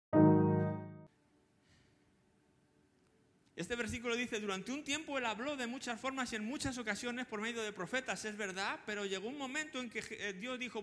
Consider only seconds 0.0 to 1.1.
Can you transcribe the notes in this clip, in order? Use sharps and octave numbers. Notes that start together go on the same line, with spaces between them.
G#2 D#3 F#3 D#4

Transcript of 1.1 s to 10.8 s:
Este versículo dice, durante un tiempo él habló de muchas formas y en muchas ocasiones por medio de profetas, es verdad, pero llegó un momento en que eh, Dios dijo,